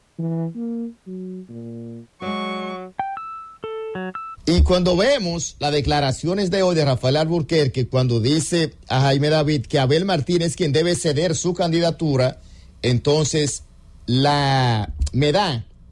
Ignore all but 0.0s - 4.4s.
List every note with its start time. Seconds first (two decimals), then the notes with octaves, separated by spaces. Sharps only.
0.19 E3
0.56 A#3
1.07 F#3
1.49 A#2
2.22 F#3 G#3 D5 C#6
2.99 G5
3.17 E6
3.64 A4
3.95 F#3
4.15 E6